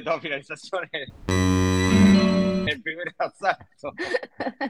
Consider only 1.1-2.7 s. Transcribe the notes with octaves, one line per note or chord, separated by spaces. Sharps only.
F#2 B6
G2 G3 A3
F#3 D5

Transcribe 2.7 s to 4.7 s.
el primer asalto.